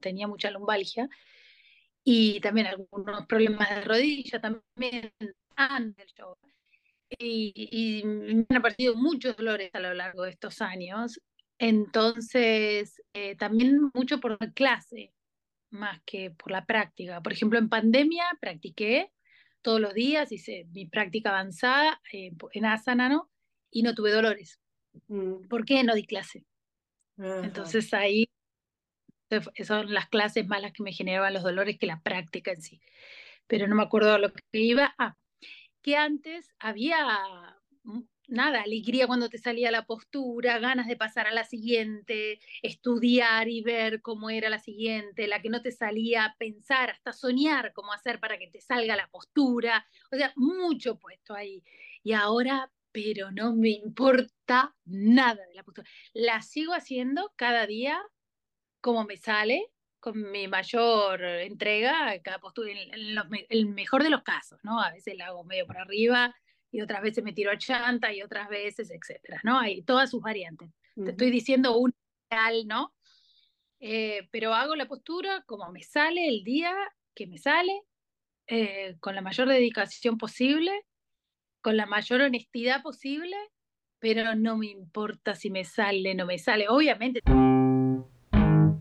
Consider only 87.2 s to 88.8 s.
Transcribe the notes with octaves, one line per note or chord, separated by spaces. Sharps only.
C3
G#2 D#3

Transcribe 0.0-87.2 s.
tenía mucha lumbalgia. Y también algunos problemas de rodilla también antes del yoga y, me han aparecido muchos dolores a lo largo de estos años. Entonces, eh, también mucho por la clase, más que por la práctica. Por ejemplo, en pandemia practiqué todos los días, hice mi práctica avanzada eh, en asana, ¿no? Y no tuve dolores. Mm. ¿Por qué no di clase? Entonces ahí son las clases más las que me generaban los dolores que la práctica en sí. Pero no me acuerdo lo que iba. Ah, que antes había mm, nada, alegría cuando te salía la postura, ganas de pasar a la siguiente, estudiar y ver cómo era la siguiente, la que no te salía, pensar, hasta soñar cómo hacer para que te salga la postura, o sea, mucho puesto ahí. Y ahora, pero no me importa nada de la postura. La sigo haciendo cada día como me sale, con mi mayor entrega, cada postura, en, el mejor de los casos, ¿no? A veces la hago medio por arriba y otras veces me tiro a chanta y otras veces, etcétera, ¿no? Hay todas sus variantes. Te estoy diciendo un real, ¿no? Eh, pero hago la postura como me sale el día que me sale, eh, con la mayor dedicación posible, con la mayor honestidad posible, pero no me importa si me sale, no me sale. Obviamente,